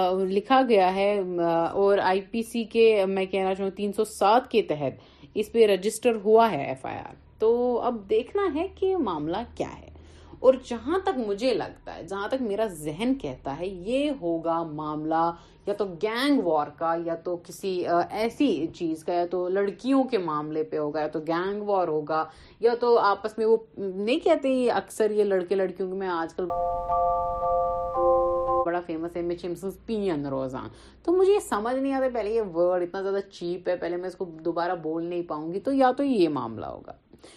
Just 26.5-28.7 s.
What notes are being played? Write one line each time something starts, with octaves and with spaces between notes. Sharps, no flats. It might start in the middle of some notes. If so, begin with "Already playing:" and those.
Already playing: C5 F5 A5 D6
C5 F5 A5 D6
C5 F5 A5 D6
F4 C5 G5 C6
F4 C5 G5 C6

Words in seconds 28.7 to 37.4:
بڑا فیمس ہے پین روزان تو مجھے یہ سمجھ نہیں آتا پہلے یہ ورڈ اتنا زیادہ چیپ ہے پہلے میں اس کو دوبارہ بول نہیں پاؤں گی تو یا تو یہ معاملہ ہوگا